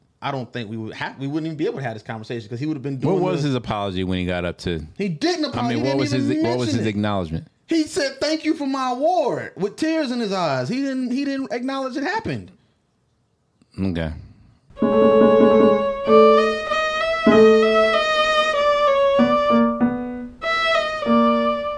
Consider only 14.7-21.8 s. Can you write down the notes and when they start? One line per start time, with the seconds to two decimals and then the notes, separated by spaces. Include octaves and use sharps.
14.82 G#3 C#5
14.92 A3
15.02 G#3
15.11 A3
15.21 G#3
15.30 A3
15.40 G#3
15.50 A3
15.60 G#3
16.07 A3 D5
16.38 D#5
16.69 D#5
17.00 E5
17.26 G#3
17.32 A3 D#5
17.62 E5
17.94 D#5
18.56 D5
18.87 C#5
19.19 B3 D5
19.50 A#3
19.81 B3
20.44 E5
20.75 D#5
21.06 A#3 D5